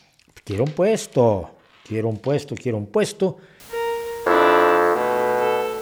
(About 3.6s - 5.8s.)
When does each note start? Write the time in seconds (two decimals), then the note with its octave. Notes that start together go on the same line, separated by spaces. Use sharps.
3.70 A#4
4.26 F2 D4 E4
4.95 B2 A3
5.38 A4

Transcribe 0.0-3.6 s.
quiero un puesto, quiero un puesto, quiero un puesto,